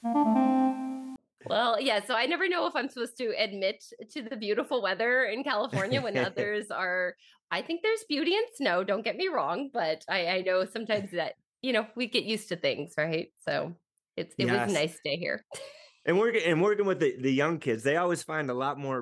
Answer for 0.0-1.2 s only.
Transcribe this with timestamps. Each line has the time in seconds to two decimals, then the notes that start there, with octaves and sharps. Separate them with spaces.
0.04 A#3
0.14 D4
0.25 A3
0.35 C4